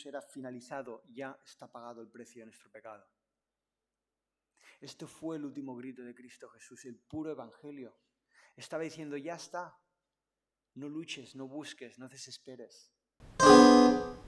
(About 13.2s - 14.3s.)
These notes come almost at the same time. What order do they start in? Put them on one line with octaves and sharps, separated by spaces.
C5 D4 G#4 B3